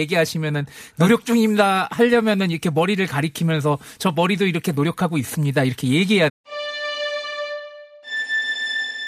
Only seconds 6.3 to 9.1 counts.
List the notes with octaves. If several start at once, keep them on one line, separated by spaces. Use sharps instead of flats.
D5
A6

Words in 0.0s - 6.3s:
얘기하시면은 노력 중입니다 하려면은 이렇게 머리를 가리키면서 저 머리도 이렇게 노력하고 있습니다 이렇게 얘기해야